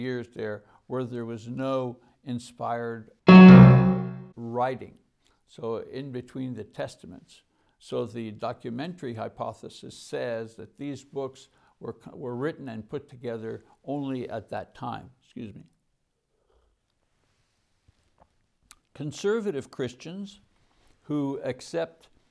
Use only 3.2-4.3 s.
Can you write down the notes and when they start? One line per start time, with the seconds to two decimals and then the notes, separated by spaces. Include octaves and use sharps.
3.28 F#3
3.48 C2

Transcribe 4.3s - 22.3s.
writing. So in between the testaments. So the documentary hypothesis says that these books were, were written and put together only at that time. Excuse me. Conservative Christians who accept